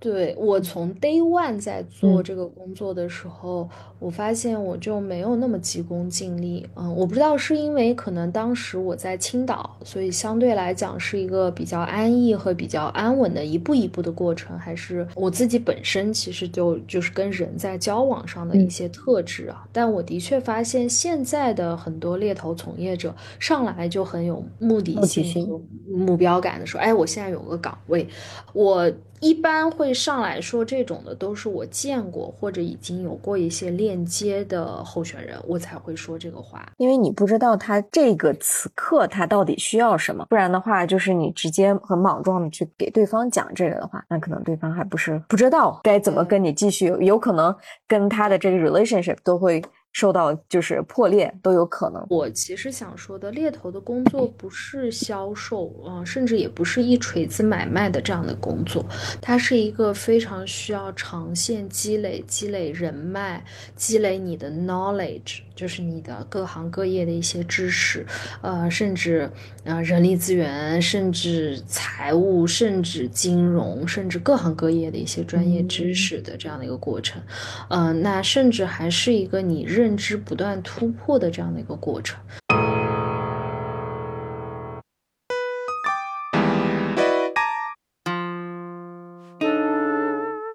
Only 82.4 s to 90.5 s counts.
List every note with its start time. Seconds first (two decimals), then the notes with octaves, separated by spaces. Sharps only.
82.49 E1 A2 D#6 D#7
85.30 B4
85.68 D#6
85.84 G5 D6 A6
86.33 D#2 E3 G3 G#3 B3
86.97 E4 F#4 B4 D5 D#5
87.36 A5 A#5 D6 G#6 A#6 D#7
88.06 F3
89.41 C#3 D4 D#4 A4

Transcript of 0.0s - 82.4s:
对我从 day one。在做这个工作的时候，我发现我就没有那么急功近利。嗯，我不知道是因为可能当时我在青岛，所以相对来讲是一个比较安逸和比较安稳的一步一步的过程，还是我自己本身其实就就是跟人在交往上的一些特质啊。但我的确发现现在的很多猎头从业者上来就很有目的性、目标感的说：“哎，我现在有个岗位，我。”一般会上来说这种的都是我见过或者已经有过一些链接的候选人，我才会说这个话。因为你不知道他这个此刻他到底需要什么，不然的话，就是你直接很莽撞的去给对方讲这个的话，那可能对方还不是不知道该怎么跟你继续，有可能 跟他的这个 relationship 都会。受到就是破裂都有可能。我其实想说的，猎头的工作不是销售，嗯，甚至也不是一锤子买卖的这样的工作，它是一个非常需要长线积累、积累人脉、积累你的 knowledge。就是你的各行各业的一些知识，呃，甚至呃人力资源，甚至财务，甚至金融，甚至各行各业的一些专业知识的这样的一个过程，嗯，那甚至还是一个你认知不断突破的这样的一个过程，